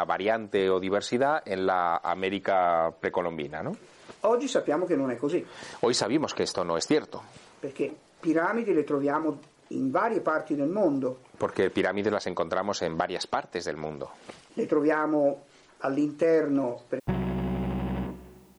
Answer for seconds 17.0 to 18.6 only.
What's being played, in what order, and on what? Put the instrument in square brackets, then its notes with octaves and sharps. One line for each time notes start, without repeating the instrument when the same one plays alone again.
[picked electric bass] C2 F#3